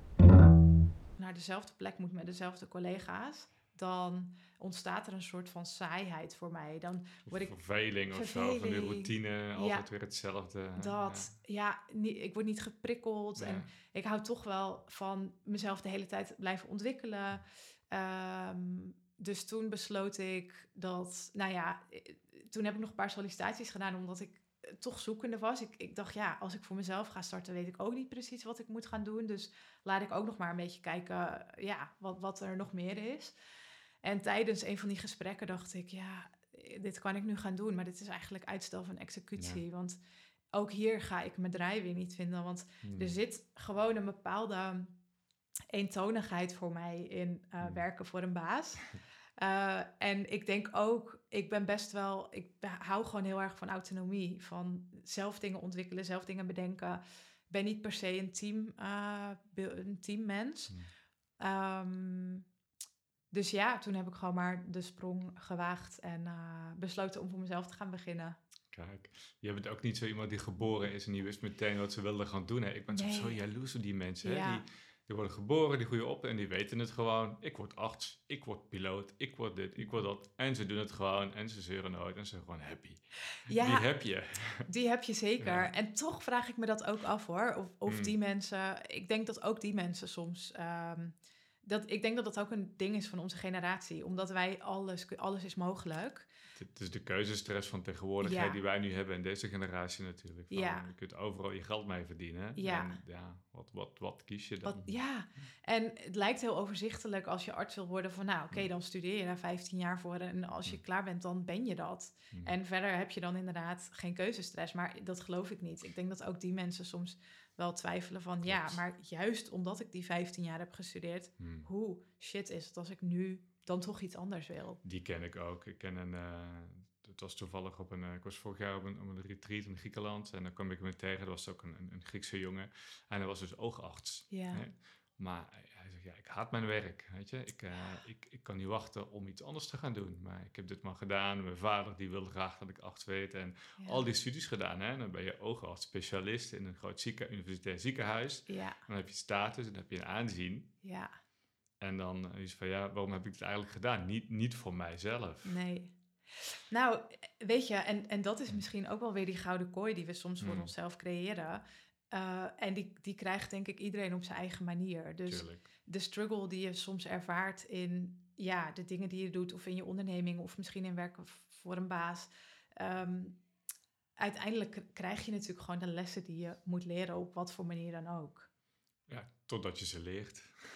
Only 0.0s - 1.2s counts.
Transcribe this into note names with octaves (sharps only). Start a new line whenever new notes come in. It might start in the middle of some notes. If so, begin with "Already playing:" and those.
F2
F#2
E2